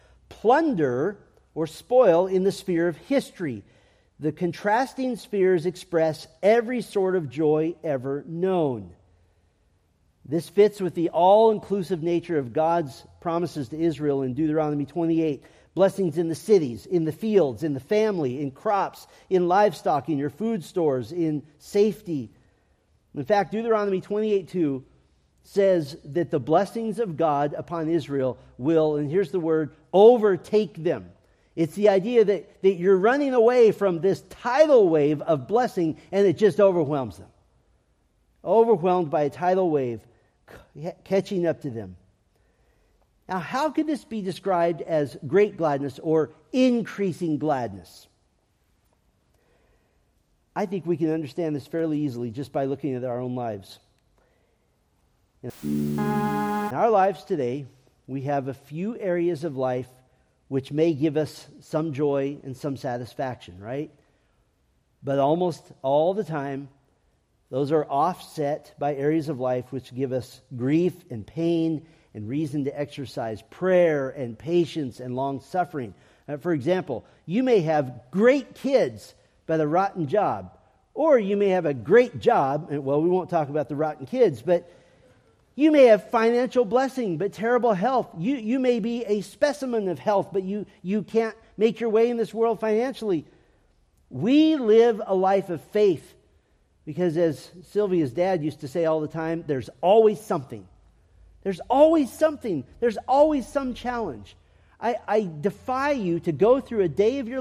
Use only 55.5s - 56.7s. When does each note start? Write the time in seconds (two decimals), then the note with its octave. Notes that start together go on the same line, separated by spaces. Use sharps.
55.63 D2
55.98 G#3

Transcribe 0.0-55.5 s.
plunder or spoil in the sphere of history. The contrasting spheres express every sort of joy ever known. This fits with the all inclusive nature of God's promises to Israel in Deuteronomy 28. Blessings in the cities, in the fields, in the family, in crops, in livestock, in your food stores, in safety. In fact, Deuteronomy 28 2 says that the blessings of God upon Israel will, and here's the word, overtake them. It's the idea that, that you're running away from this tidal wave of blessing and it just overwhelms them. Overwhelmed by a tidal wave catching up to them. Now, how could this be described as great gladness or increasing gladness? I think we can understand this fairly easily just by looking at our own lives. In